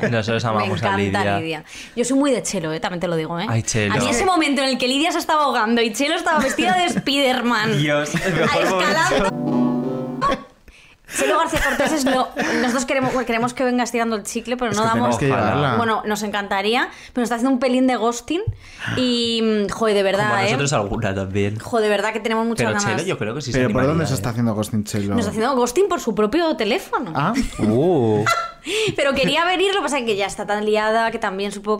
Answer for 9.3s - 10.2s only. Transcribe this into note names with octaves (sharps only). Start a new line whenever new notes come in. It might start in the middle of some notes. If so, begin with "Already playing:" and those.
Already playing: D3 F3 B3
G#2
B2
C3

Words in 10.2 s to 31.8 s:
momento. Chelo García Cortés es lo. Nosotros queremos, queremos que venga estirando el chicle, pero Es no damos. que. Bueno, nos encantaría, pero nos está haciendo un pelín de ghosting. Y. mm, Joder, de verdad, Como ¿eh? nosotros alguna también. Joder, de verdad que tenemos muchas Pero ganas. Chelo yo creo que sí Pero ¿por dónde se ¿eh? está haciendo Ghosting Chelo? Nos está haciendo ghosting por su propio teléfono. Ah, Uh. Pero quería venir, lo que pasa es que ya está tan liada que también supongo